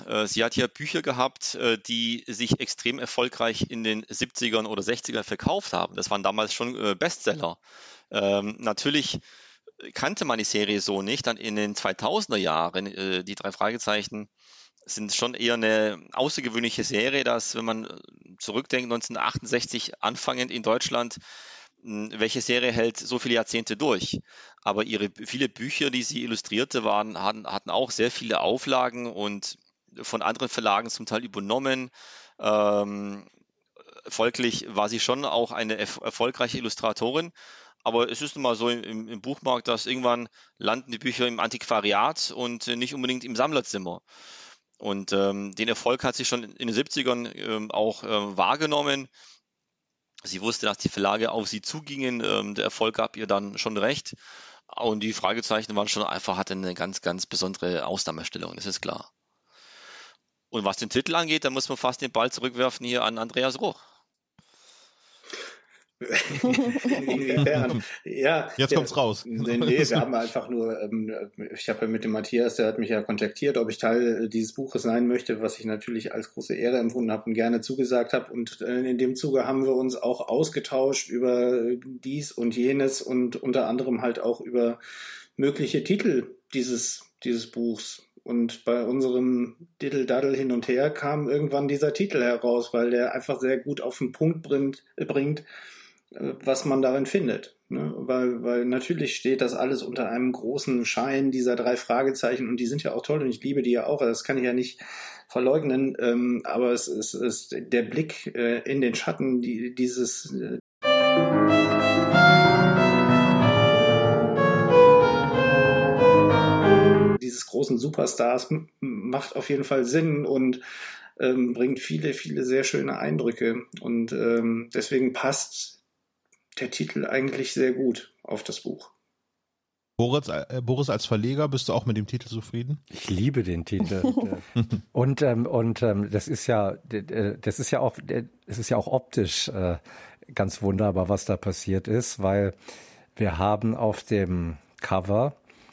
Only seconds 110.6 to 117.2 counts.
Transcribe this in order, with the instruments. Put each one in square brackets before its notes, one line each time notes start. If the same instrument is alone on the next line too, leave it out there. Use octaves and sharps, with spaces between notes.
[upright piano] C4 [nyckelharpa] D5
[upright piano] C4
E3
G#2
[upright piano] G#2 [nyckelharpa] E5
[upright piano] G#2
[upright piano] C4 [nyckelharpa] E5
[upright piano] E3
[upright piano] F#3 [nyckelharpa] F5
[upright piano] F#3
C2
F#3
[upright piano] B3 [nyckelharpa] E5
[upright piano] B3
[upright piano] B2 [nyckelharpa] E5
[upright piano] F#3
[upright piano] A#1 [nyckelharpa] D5
[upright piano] A#1
A3
A#2
A#1
A3
[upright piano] F3 [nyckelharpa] C#5
[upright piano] A#2
[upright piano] D2 [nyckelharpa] B4
[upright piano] D2
[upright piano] E1 [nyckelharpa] A#4
[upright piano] C#3
[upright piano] E1 [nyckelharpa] C5
[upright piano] C#3
E1
C#3
[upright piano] G#1 [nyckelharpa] B4
[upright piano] G#2
[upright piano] G#1 [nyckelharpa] A#4
[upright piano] G#1
[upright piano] G#3 [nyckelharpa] G4
[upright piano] G#3
G#3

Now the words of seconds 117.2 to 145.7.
dieses großen Superstars macht auf jeden Fall Sinn und ähm, bringt viele, viele sehr schöne Eindrücke und ähm, deswegen passt der Titel eigentlich sehr gut auf das Buch. Boris, äh, Boris als Verleger, bist du auch mit dem Titel zufrieden? Ich liebe den Titel. und ähm, und ähm, das ist ja das ist ja auch es ist ja auch optisch äh, ganz wunderbar, was da passiert ist, weil wir haben auf dem Cover